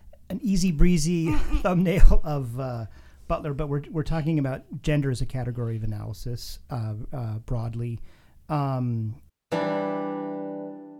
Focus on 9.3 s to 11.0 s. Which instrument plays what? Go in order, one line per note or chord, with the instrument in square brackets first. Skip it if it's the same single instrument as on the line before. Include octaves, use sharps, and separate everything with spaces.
[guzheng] E3 G3 D4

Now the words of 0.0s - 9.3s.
an easy breezy thumbnail of uh, Butler, but we're we're talking about gender as a category of analysis uh, uh, broadly, um,